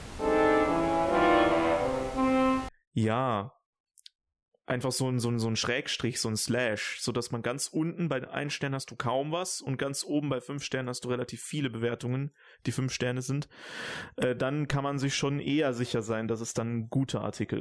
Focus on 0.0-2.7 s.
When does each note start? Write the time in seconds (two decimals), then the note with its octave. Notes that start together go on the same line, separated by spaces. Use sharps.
0.19 G3 C4 D4 D#4 G#4 A4
0.66 E3 C#4
1.07 A#2 D#3 E3 G3 F4
1.47 E2 G2
1.81 C3
2.14 C4